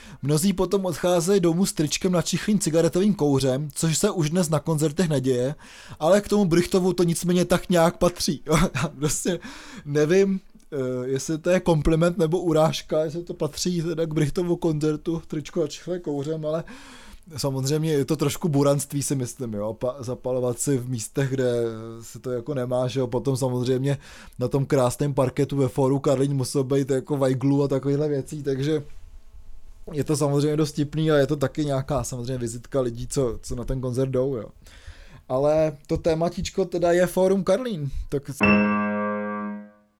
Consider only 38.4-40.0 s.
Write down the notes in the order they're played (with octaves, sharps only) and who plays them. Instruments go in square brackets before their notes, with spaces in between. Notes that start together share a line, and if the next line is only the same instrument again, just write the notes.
[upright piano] G#2 E7